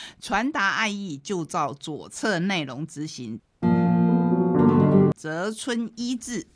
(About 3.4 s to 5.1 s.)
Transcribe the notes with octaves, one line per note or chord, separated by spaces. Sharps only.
A#2 F3
A#2
B3
F#3
D3 A#3
A3
D3 G#3
G3